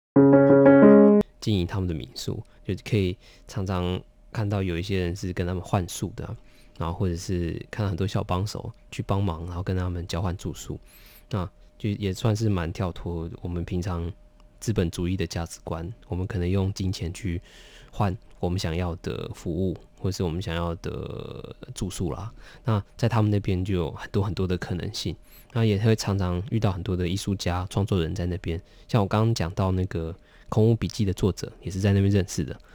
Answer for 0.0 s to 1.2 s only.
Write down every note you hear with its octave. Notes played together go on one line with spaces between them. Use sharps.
C#3
C#4
C#3
C#4
G#3